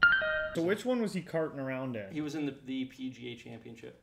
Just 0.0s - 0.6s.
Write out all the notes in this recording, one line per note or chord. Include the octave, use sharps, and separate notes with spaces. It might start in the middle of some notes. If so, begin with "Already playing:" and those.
F6
G6
D#5